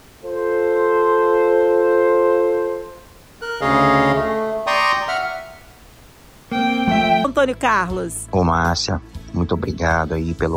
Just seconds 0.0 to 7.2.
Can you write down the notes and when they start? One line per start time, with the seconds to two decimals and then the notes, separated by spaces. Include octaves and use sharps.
0.24 F4 A4 C5
3.42 A#4 F#6
3.61 D2 C#3 G#4 C#5 D#5 F5
4.15 A3
4.67 D5 G5 A#5 C6 C#6 D#6
5.08 E5 F#5 F6
6.52 A#3 C4 G5
6.88 F3 A3 E5 G5